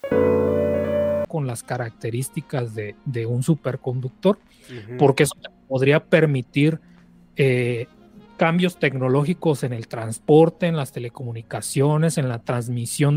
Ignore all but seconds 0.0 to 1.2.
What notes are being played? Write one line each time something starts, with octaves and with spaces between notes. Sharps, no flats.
C#5
F#2 D3 A3 B4
D5
C#5
D5